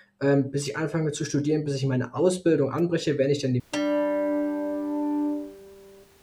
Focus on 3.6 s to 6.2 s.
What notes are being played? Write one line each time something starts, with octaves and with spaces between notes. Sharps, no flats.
G3 D4